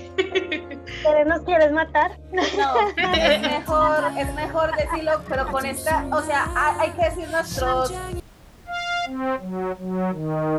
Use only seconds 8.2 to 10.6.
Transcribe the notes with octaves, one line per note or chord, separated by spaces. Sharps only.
F5
C4
F#3
F#3
D#3